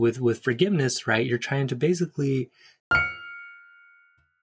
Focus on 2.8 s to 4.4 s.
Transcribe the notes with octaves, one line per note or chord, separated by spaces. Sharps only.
F6 C#7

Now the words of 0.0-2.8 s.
With with forgiveness right you're trying to basically